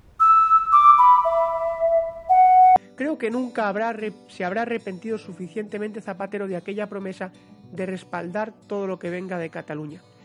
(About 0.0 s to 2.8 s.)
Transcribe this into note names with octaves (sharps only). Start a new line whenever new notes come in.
E6
D6
B5
E5
F#5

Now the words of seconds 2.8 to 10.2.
Creo que nunca habrá se habrá arrepentido suficientemente Zapatero de aquella promesa de respaldar todo lo que venga de Cataluña.